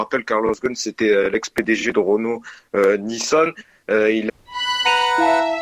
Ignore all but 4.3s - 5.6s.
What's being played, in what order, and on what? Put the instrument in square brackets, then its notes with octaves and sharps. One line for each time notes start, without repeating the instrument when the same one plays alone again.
[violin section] B5 F#6
[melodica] B4 F#5 [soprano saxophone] A#5 [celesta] C#7 D#7 F7
[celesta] E4 F5 A5 [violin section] E5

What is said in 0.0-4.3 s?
rappelle, Carlos Ghosn, c'était l'ex-PDG de Renault Nissan. Euh, il